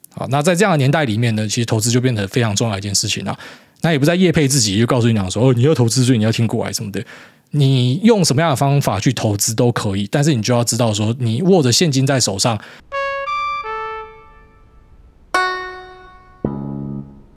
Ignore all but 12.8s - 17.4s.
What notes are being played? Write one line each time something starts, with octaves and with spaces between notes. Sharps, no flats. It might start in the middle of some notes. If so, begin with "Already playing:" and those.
C#5
D6
A4
F#4
C#2